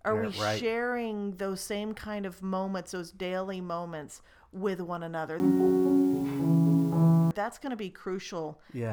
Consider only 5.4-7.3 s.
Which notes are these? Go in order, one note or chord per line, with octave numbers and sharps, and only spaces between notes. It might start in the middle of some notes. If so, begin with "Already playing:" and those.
Already playing: F#3 C#4 F#4
F#4
C#4
C#3
E3
C#3
E3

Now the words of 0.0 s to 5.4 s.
Are we right. sharing those same kind of moments, those daily moments with one another?